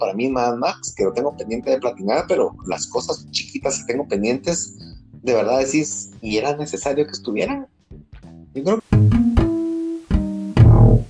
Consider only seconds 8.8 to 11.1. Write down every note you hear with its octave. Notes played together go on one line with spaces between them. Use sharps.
G#2
A#3 B3
G2 E4
G3 D#4
D#1 A2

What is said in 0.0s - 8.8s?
para mí, Mad Max, que lo tengo pendiente de platinar, pero las cosas chiquitas que tengo pendientes, de verdad decís, ¿y era necesario que estuvieran? Yo creo